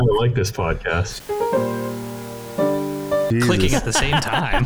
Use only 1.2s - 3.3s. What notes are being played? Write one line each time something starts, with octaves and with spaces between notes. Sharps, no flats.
G#4
A#4
A#2 G3 C5
D3 G3 D5
D5